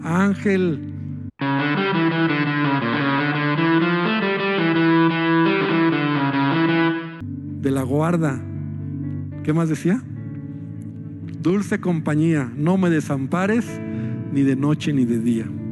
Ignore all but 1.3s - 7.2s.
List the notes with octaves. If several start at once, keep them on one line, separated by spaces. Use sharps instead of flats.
C#3
D3
G3
E3
E3
D3
D3
C#3
A#2
D3
C#3
D3
D3
E3
F3
A3
G3
G3
E3
E3
E3
G3
D3
E3
D3
C#3
C#3
E3
E3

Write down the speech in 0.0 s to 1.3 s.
Ángel